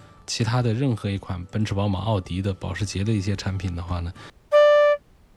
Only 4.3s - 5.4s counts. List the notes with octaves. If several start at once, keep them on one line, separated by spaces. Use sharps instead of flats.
D5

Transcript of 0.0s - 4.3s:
其他的任何一款奔驰、宝马、奥迪的、保时捷的一些产品的话呢，